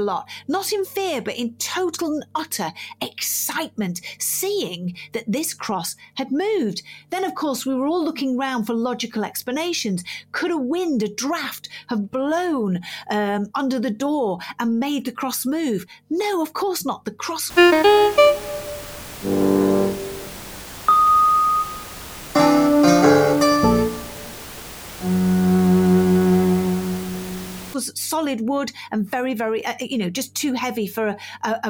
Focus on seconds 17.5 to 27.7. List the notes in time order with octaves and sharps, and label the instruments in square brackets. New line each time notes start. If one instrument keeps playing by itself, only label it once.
[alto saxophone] F4
D#4
G#4
D5
[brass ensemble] G2 A#2 D3 G3
[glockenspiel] D#6
[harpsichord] E3 C4 [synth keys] D4
[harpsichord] F3 D#4
D2 G#2
D5
[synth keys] A#1 A4
[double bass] F#2 F#3